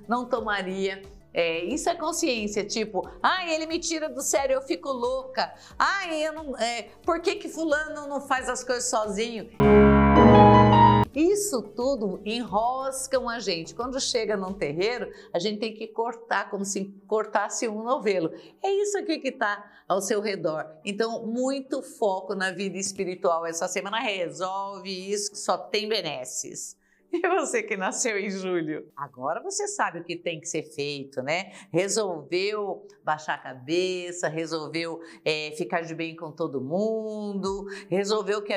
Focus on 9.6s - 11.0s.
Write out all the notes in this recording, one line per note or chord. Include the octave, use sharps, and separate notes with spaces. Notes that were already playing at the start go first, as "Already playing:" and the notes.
Already playing: C#2 C#3 G#3
A#2 G#3 B3 D#4 B5
G#5
B5
A#5